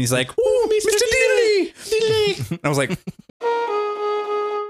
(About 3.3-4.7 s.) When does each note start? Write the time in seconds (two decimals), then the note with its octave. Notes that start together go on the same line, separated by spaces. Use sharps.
3.42 A#4
3.70 G#4
3.99 G#4
4.28 G#4